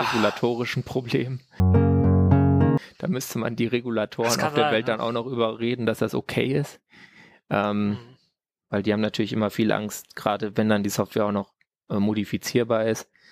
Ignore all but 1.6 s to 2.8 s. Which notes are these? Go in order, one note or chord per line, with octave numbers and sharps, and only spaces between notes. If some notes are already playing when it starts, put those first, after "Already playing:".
Already playing: F#2
C#3 A#3
F#2
C#3
D#3 A#3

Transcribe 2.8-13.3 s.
Da müsste man die Regulatoren auf der sein, Welt ja. dann auch noch überreden, dass das okay ist. Ähm, mhm. Weil die haben natürlich immer viel Angst, gerade wenn dann die Software auch noch äh, modifizierbar ist,